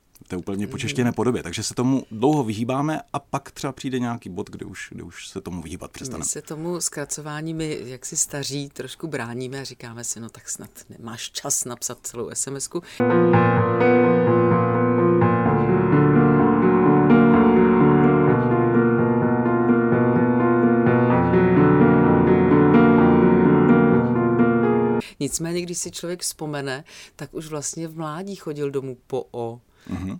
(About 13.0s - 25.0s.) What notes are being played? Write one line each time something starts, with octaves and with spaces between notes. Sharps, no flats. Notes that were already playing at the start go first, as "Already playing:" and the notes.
Already playing: A#2 B3
F3
A#2
A#2
B3
F3
A#2
A#2
B3
F3
A#2
D2
F#3
D3
A#3
D2
F#3
D3
A#3
D2
F#3
D3
A#3
B2
F4
A#3
B2
B2
F4
A#3
B2
B2
F4
A#3
B2
F2
F#3
D3
A#3
F2
F#3
D3
A#3
F2
F#3
D3
A#3
B2
F4
A#3
G#4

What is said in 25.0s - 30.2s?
Nicméně, když si člověk vzpomene, tak už vlastně v mládí chodil domů po O mm-hmm.